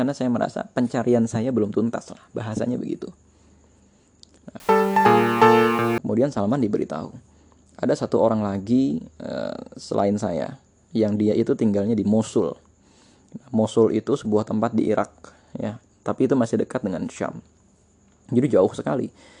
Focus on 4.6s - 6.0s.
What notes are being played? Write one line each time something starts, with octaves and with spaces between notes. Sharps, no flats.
G3 A4 A5
A5
A#2 G#4 G#5
A#2 A4 A5
A#2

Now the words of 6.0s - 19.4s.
kemudian Salman diberitahu, ada satu orang lagi uh, selain saya yang dia itu tinggalnya di Mosul Mosul itu sebuah tempat di Irak ya tapi itu masih dekat dengan Syam jadi jauh sekali